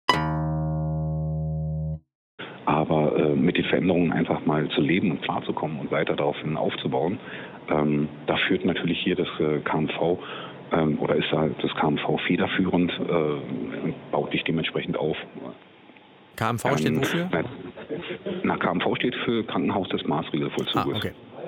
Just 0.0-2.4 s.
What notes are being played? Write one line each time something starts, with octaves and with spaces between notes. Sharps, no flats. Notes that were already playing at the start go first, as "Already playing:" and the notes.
D#2 B5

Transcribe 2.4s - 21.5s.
aber äh, mit den Veränderungen einfach mal zu leben und klarzukommen und weiter daraufhin aufzubauen, ähm, da führt natürlich hier das äh, KMV ähm, oder ist da das KMV federführend äh, und baut dich dementsprechend auf. KMV steht wofür? Na, KMV steht für Krankenhaus des Maßregelvollzuges. Ah, okay.